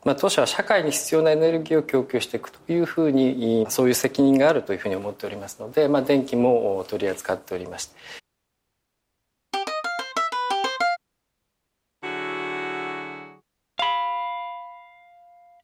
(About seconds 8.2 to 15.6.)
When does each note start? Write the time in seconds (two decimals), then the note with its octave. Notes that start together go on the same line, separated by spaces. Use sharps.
9.54 G4
9.67 D#5
9.84 F5
9.99 C5
10.17 E5
10.32 B4
10.50 G4
10.64 C5
10.80 F5
12.03 D3 F#3 E4 F#4 G#4
13.79 F5 B5